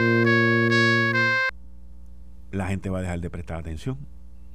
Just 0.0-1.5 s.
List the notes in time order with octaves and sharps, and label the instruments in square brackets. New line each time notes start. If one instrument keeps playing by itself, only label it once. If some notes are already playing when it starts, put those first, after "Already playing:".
Already playing: [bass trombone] A#2 [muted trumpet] C5
[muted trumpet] C#5
C#5
C5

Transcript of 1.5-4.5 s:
la gente va a dejar de prestar atención,